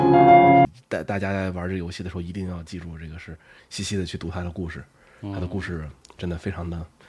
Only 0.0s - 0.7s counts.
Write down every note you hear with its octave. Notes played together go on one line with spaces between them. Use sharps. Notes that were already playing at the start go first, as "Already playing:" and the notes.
Already playing: D2 C#3 F3 G#5
F5
F5
C#3 F3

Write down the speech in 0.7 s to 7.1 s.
大大家在玩这个游戏的时候，一定要记住，这个是细细的去读他的故事，他的故事真的非常的